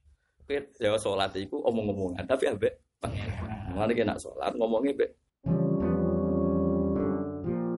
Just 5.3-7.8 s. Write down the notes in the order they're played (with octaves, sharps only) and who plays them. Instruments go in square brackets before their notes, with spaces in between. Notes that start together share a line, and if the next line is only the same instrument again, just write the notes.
[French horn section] F2 G3 C#4 [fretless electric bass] C#3 E3 F3
[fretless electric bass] E2 F3 B3
F#2 D3
[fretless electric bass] A#2 F3 [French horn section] G4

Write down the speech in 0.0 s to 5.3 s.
Ya salat iku omong-omongan tapi ambek pengiran. Mulane ki nak salat ngomongi mbek